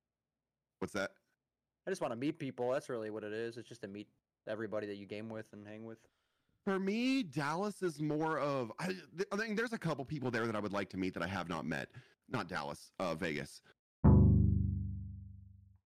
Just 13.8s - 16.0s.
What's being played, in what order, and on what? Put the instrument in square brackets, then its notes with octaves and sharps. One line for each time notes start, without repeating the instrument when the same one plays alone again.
[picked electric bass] D2 G2 B2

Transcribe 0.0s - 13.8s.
what's that? I just want to meet people. That's really what it is. It's just to meet everybody that you game with and hang with. For me, Dallas is more of. I, th- I think there's a couple people there that I would like to meet that I have not met. Not Dallas, uh, Vegas.